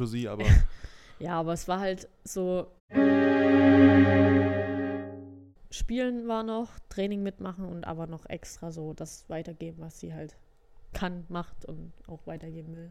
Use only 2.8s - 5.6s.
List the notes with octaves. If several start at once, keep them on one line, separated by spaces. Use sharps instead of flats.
G2 C#4 G4 G#4 D#5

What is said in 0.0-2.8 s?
für sie, aber. ja, aber es war halt so,